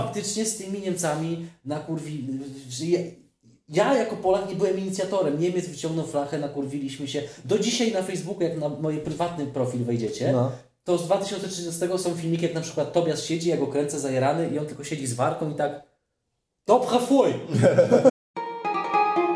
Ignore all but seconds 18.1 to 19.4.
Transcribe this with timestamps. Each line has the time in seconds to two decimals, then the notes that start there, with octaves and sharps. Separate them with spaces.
18.36 A#4
18.65 G#4
18.74 G4
18.84 A#4
18.94 G#4
19.16 F4